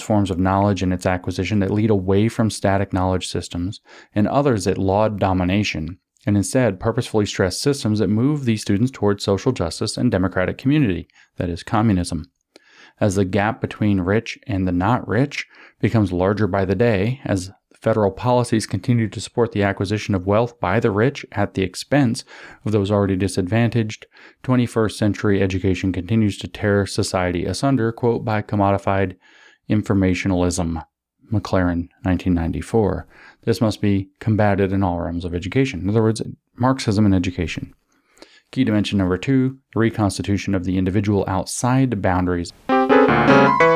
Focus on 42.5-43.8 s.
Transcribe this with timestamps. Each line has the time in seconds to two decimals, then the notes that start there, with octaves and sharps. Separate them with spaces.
42.69 C4 G4
42.89 C4 C#4 G#4 A4 B4
43.08 D2 A#2
43.28 C#3 G3 A3 C4 C#4
43.46 B5 C6
43.60 E3 E4 B4 C#6 B6 C#7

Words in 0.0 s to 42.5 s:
forms of knowledge and its acquisition that lead away from static knowledge systems and others that laud domination, and instead purposefully stress systems that move these students towards social justice and democratic community, that is, communism. As the gap between rich and the not rich becomes larger by the day, as Federal policies continue to support the acquisition of wealth by the rich at the expense of those already disadvantaged. 21st century education continues to tear society asunder, quote, by commodified informationalism. McLaren, 1994. This must be combated in all realms of education. In other words, Marxism in education. Key dimension number two the reconstitution of the individual outside the boundaries